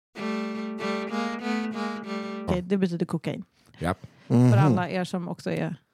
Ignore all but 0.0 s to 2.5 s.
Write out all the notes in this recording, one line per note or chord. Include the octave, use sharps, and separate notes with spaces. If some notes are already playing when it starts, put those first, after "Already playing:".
G3 A3
G3 A3
G#3 A#3
A3 B3
G#3 A#3
G3 A3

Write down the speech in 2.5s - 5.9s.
okej, det betyder kokain. Japp. För alla er som också är,